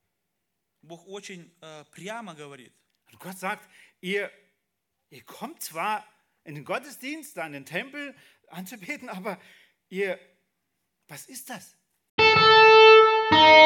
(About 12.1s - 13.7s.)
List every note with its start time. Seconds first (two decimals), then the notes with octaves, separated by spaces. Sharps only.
12.19 A4
12.36 A4
13.32 D#4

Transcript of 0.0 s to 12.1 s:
Бог очень э, прямо говорит. Und Gott sagt, ihr, ihr kommt zwar in den Gottesdienst, an den Tempel anzubeten, aber ihr, was ist das?